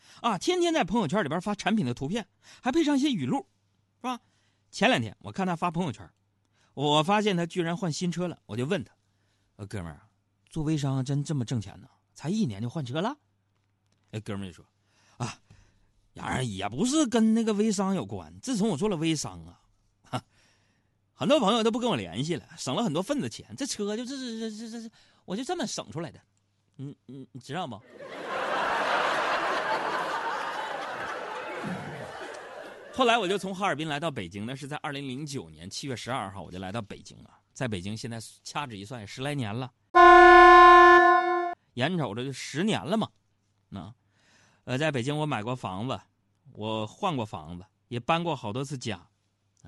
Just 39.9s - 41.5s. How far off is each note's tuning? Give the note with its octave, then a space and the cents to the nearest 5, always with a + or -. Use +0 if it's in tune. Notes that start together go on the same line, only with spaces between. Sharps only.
F4 +0 F#5 -25